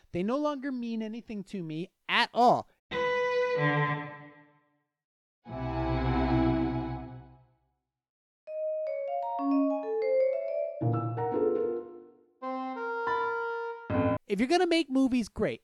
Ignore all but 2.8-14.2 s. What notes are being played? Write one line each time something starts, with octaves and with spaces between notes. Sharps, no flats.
B4
D3
B1 C3 E4 F#5 G#5
D#5
C#5
F5
A#5
C#4
D#5
G#5
A4
C5
C#5
E5
D5
A#2 D3 E3
E6
A#4 F#5 A#5
B3 D4 F4 G#4 A4
F4 A#4
C4 C5
A#4
B5 A6
A1 F2